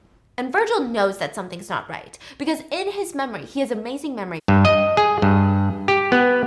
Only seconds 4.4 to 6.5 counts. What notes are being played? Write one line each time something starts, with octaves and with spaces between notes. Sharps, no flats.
G2
D#5
G#4
G2
G4
B3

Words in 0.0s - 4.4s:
And Virgil knows that something's not right because in his memory, he has amazing memory,